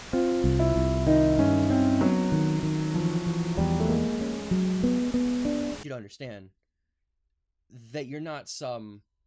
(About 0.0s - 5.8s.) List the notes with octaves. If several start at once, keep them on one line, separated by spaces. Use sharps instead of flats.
C4 F4
C2
E4
C2
D#3 D#4
G2 C#4
C4 C#4
F#3 B3
D#3
D#3
E3 F3
E3
E2 G3
A3
G#3 A#3
C#4
F#3
B3
B3
D4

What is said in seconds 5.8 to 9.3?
you to understand that you're not some